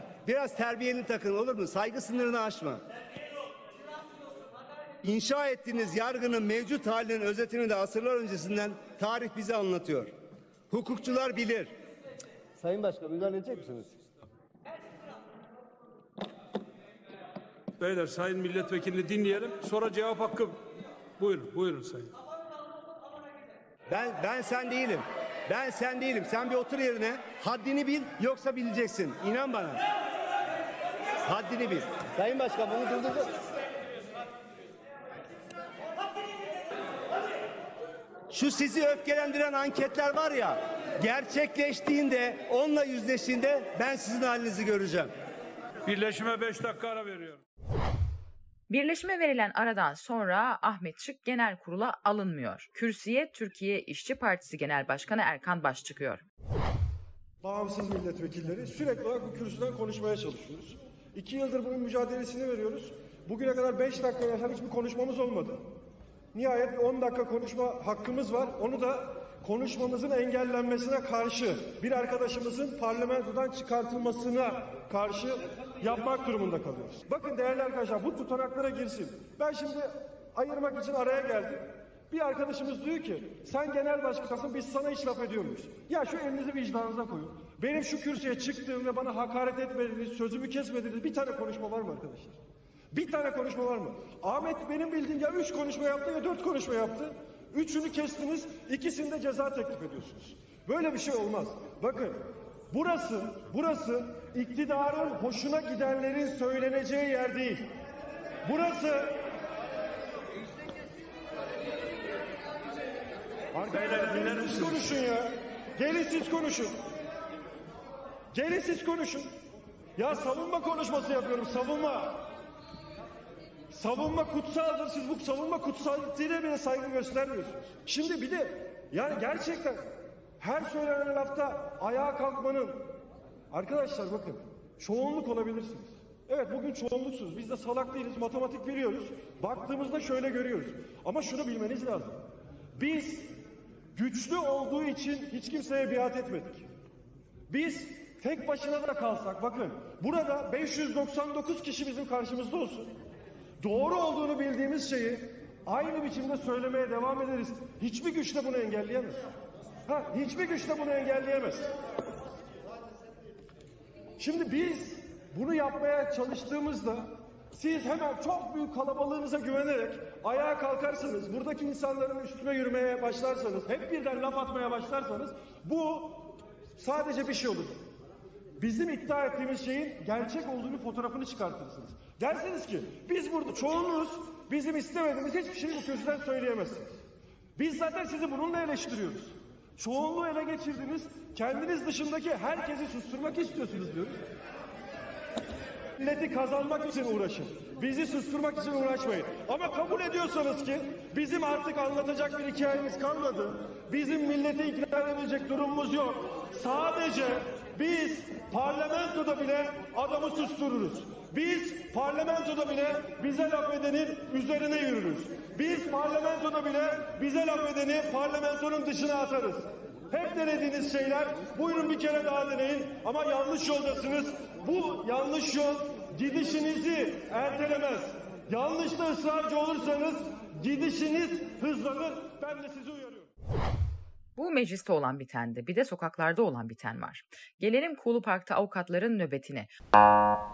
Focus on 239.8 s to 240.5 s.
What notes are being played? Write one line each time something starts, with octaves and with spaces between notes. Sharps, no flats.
G#2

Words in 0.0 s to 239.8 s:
biraz terbiyeni takın olur mu? Saygı sınırını aşma. İnşa ettiğiniz yargının mevcut halinin özetini de asırlar öncesinden tarih bize anlatıyor. Hukukçular bilir. Sayın Başkan müdahale edecek misiniz? Beyler sayın milletvekilini dinleyelim. Sonra cevap hakkı. Buyurun, buyurun sayın. Ben ben sen değilim. Ben sen değilim. Sen bir otur yerine. Haddini bil yoksa bileceksin. İnan bana. Haddini bil. Sayın Başkan bunu durdurdu. Şu sizi öfkelendiren anketler var ya. Gerçekleştiğinde, onunla yüzleştiğinde ben sizin halinizi göreceğim. Birleşime 5 dakika ara veriyorum. Birleşime verilen aradan sonra Ahmet Şık genel kurula alınmıyor. Kürsüye Türkiye İşçi Partisi Genel Başkanı Erkan Baş çıkıyor. bağımsız milletvekilleri sürekli olarak bu kürsüden konuşmaya çalışıyoruz. İki yıldır bunun mücadelesini veriyoruz. Bugüne kadar beş dakika yaşayan hiçbir konuşmamız olmadı. Nihayet 10 dakika konuşma hakkımız var. Onu da konuşmamızın engellenmesine karşı bir arkadaşımızın parlamentodan çıkartılmasına karşı yapmak durumunda kalıyoruz. Bakın değerli arkadaşlar bu tutanaklara girsin. Ben şimdi ayırmak için araya geldim. Bir arkadaşımız diyor ki sen genel başkansın biz sana hiç laf ediyor? Ya şu elinizi vicdanınıza koyun. Benim şu kürsüye çıktığım ve bana hakaret etmediğiniz, sözümü kesmediğiniz bir tane konuşma var mı arkadaşlar? Bir tane konuşma var mı? Ahmet benim bildiğim ya üç konuşma yaptı ya dört konuşma yaptı. Üçünü kestiniz, ikisinde ceza teklif ediyorsunuz. Böyle bir şey olmaz. Bakın burası, burası iktidarın hoşuna gidenlerin söyleneceği yer değil. Burası Arkadaşlar gelin siz konuşun ya. Gelin siz konuşun. Gelin siz konuşun. Ya savunma konuşması yapıyorum savunma. Savunma kutsaldır. Siz bu savunma kutsalıyla bile saygı göstermiyorsunuz. Şimdi bir de yani gerçekten her söylenen lafta ayağa kalkmanın arkadaşlar bakın çoğunluk olabilirsiniz. Evet bugün çoğunluksunuz. Biz de salak değiliz. Matematik biliyoruz. Baktığımızda şöyle görüyoruz. Ama şunu bilmeniz lazım. Biz güçlü olduğu için hiç kimseye biat etmedik. Biz tek başına da kalsak bakın burada 599 kişi bizim karşımızda olsun. Doğru olduğunu bildiğimiz şeyi aynı biçimde söylemeye devam ederiz. Hiçbir güç de bunu engelleyemez. Ha, hiçbir güç de bunu engelleyemez. Şimdi biz bunu yapmaya çalıştığımızda siz hemen çok büyük kalabalığınıza güvenerek ayağa kalkarsınız. Buradaki insanların üstüne yürümeye başlarsanız, hep birden laf atmaya başlarsanız bu sadece bir şey olur. Bizim iddia ettiğimiz şeyin gerçek olduğunu fotoğrafını çıkartırsınız. Dersiniz ki biz burada çoğunluğuz bizim istemediğimiz hiçbir şeyi bu kürsüden söyleyemezsiniz. Biz zaten sizi bununla eleştiriyoruz. Çoğunluğu ele geçirdiniz, kendiniz dışındaki herkesi susturmak istiyorsunuz diyoruz. Milleti kazanmak için uğraşın. Bizi susturmak için uğraşmayın. Ama kabul ediyorsanız ki bizim artık anlatacak bir hikayemiz kalmadı. Bizim milleti ikna edebilecek durumumuz yok. Sadece biz parlamentoda bile adamı sustururuz. Biz parlamentoda bile bize laf edenin üzerine yürürüz. Biz parlamentoda bile bize laf edeni parlamentonun dışına atarız. Hep denediğiniz şeyler buyurun bir kere daha deneyin ama yanlış yoldasınız. Bu yanlış yol gidişinizi ertelemez. Yanlışta ısrarcı olursanız gidişiniz hızlanır. Ben de sizi uyarıyorum. Bu mecliste olan bitende bir de sokaklarda olan biten var. Gelelim Kuğulu Park'ta avukatların nöbetine.